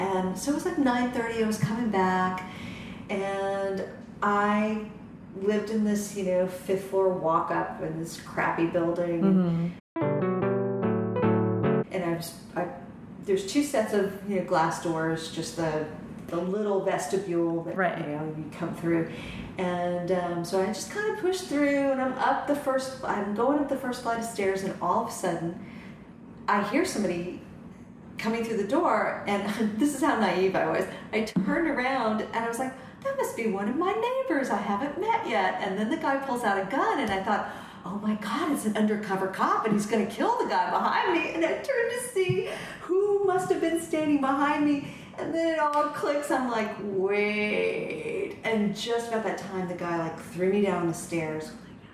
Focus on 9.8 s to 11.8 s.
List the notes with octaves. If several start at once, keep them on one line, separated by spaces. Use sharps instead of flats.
E4
B2 D3 G3 D4
F#3 F#4
B2 G3 G4
A2 F#3 A3
B4
A2 F#3 A3 A4
C#3 F#3 A3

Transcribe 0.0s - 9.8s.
And so it was like 9.30, I was coming back, and I lived in this, you know, fifth floor walk up in this crappy building, Mhm.